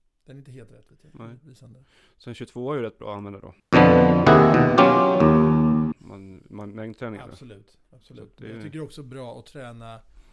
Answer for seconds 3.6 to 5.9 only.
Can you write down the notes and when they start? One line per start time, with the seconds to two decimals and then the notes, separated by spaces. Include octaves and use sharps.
3.73 F2 B2 D3 F3 B3
4.26 D#2 C3 D#3 E4 G#4 F#5
4.54 B2
4.78 F#3 C#4 F4 G4
5.20 D#2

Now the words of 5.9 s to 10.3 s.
Man, man, mängdträningar. Absolut, absolut. Så det Jag tycker också bra att träna